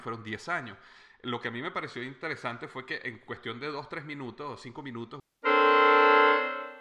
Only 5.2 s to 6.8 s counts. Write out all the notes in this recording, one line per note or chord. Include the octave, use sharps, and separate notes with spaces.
C4 D4 A4 A#4 C5 C#5